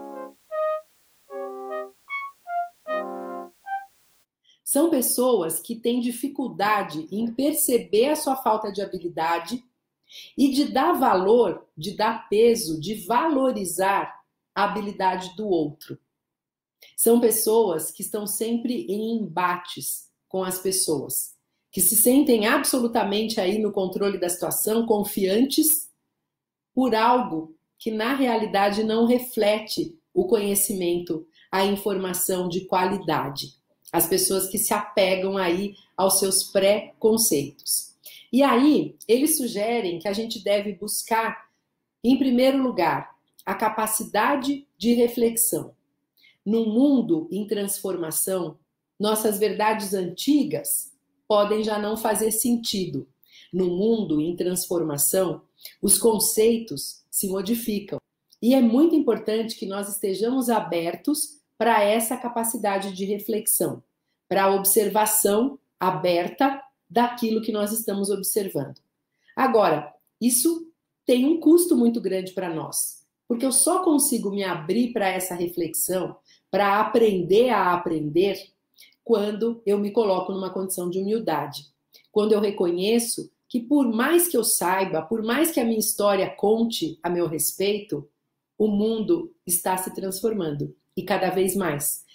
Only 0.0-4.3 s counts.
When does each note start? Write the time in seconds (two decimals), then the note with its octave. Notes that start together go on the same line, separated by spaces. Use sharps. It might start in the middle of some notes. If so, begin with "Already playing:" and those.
Already playing: G#3 C#4 F4
0.14 C5
0.52 D#5
1.31 C4 G4 C#5
1.71 D#5
2.10 C#6
2.48 F5
2.88 G3 C4 F4 D#5
3.28 F5
3.67 G5